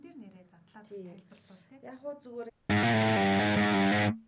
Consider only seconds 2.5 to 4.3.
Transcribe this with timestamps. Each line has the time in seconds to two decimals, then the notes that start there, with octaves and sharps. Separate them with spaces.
2.70 G#2
2.83 A#2
2.93 A2
3.16 G2
3.39 G#2
3.57 G#2
3.74 G2
3.91 G#2